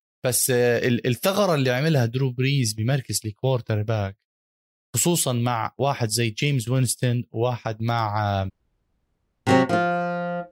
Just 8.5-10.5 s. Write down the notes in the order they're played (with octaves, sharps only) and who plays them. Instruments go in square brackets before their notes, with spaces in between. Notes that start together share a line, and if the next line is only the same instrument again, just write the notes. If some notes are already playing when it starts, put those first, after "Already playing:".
[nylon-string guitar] C3 F#3 C4
F3 F4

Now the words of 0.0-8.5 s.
بس الثغرة اللي عملها درو بريز بمركز ال quarterback خصوصا مع واحد زي جيمس وينستون وواحد مع